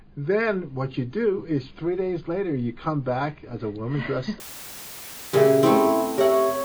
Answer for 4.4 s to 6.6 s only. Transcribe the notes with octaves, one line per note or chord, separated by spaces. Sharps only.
A#2 C#3 G4 G#4 E5
A3 B3 C4 E4
G4 A#4 C#5 E5 F#5